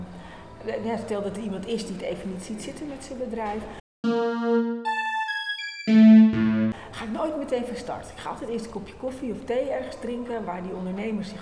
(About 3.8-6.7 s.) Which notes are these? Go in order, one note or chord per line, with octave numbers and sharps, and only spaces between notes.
A#3
A5
G#6
D7
A3
A2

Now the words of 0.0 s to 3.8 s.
Ehm, ja, stel dat er iemand is die het even niet ziet zitten met zijn bedrijf,